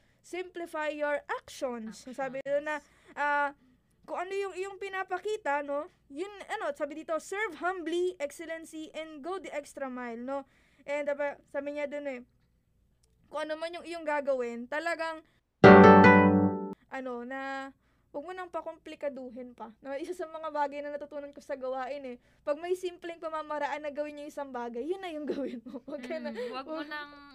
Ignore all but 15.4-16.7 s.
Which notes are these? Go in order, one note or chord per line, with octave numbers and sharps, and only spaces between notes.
G2 F#3 A3 D4 G4
A4
B4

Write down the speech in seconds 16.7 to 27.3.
ano, na, huwag mo nang pakomplikaduhin pa. No, isa sa mga bagay na natutunan ko sa gawain eh. Pag may simpleng pamamaraan na gawin yung isang bagay, yun na yung gawin mo. Huwag ka na, Mm, wag mo nang